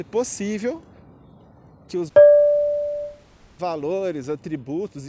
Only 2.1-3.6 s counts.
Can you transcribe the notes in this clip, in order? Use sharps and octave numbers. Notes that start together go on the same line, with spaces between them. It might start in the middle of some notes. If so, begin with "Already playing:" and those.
D5